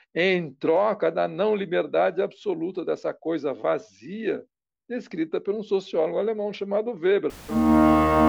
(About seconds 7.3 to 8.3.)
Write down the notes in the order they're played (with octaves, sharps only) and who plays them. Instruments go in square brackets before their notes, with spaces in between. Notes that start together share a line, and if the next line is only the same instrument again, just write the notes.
[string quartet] D#2 D#3 A#3